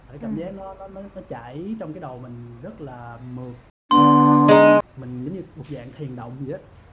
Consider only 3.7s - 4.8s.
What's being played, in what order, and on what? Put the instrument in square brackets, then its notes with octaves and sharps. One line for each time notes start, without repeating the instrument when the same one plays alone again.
[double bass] D3 B3 [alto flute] D4 [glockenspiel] C6
[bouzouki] G#3 D#4